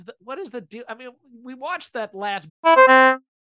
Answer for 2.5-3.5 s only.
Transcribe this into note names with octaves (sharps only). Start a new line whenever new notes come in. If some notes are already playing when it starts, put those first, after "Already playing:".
E4
C5
C4